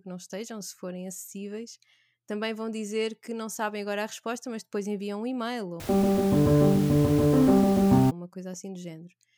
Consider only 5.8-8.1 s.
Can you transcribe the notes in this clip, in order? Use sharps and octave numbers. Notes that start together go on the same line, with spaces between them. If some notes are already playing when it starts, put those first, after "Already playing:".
G3
G3
G3
D3
D3
G3
D3
D3
D3
D3
C4
G3
G3
G3
C3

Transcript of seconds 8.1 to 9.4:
uma coisa assim do género.